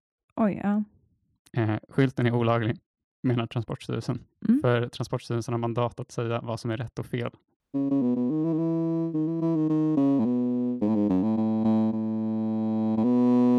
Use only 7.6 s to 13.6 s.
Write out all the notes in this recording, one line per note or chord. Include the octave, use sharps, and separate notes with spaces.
C#3
C#3
B2
B2
D#3
E3
D#3
E3
D#3
E3
E3
D#3
D#3
C#3
A2
B2
G#2
A2
G#2
F#2
A2
A2
A2
A2
A2
B2